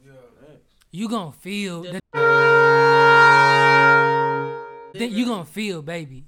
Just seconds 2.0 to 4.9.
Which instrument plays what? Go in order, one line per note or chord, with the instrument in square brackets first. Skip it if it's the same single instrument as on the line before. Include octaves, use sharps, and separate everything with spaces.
[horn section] C#3 A#4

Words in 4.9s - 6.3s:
Deliver. You gonna feel, baby.